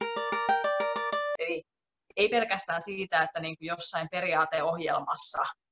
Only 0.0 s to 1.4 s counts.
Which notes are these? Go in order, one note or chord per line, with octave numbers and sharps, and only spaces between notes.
A#4
D5
A#4
G5
D5
A#4
D5
D5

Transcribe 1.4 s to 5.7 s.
Eli ei pelkästään siitä, että niin kuin jossain periaateohjelmassa